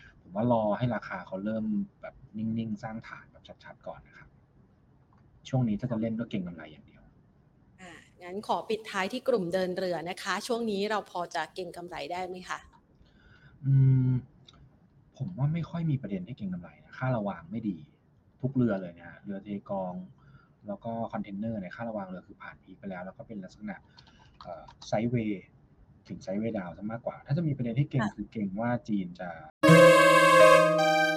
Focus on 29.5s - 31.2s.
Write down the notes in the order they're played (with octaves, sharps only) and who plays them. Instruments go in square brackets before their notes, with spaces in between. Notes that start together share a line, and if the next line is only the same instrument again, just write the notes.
[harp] E3 D#4 [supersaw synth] C5 C#5
[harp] D#5
[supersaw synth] G5